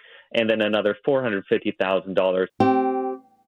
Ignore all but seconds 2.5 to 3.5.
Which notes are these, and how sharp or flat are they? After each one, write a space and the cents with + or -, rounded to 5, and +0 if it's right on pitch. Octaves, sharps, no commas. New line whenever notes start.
C4 +0 G4 -20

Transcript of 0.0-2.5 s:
and then another $450,000